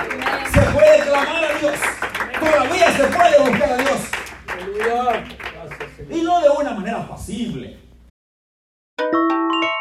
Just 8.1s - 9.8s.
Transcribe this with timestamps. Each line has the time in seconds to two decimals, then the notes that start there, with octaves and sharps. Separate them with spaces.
8.98 D#4 B4
9.13 E4 C#6 E6 A#6
9.30 G4 A5
9.50 C6 F7
9.62 E5 C#7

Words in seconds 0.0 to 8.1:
Se puede clamar a Dios. Todavía se puede buscar a Dios. Y no de una manera pasible.